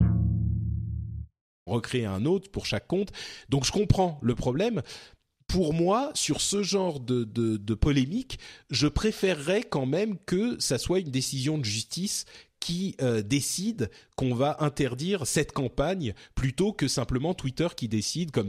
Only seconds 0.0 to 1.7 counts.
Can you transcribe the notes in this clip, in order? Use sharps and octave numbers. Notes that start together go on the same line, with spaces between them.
D1 D#2 A2 F3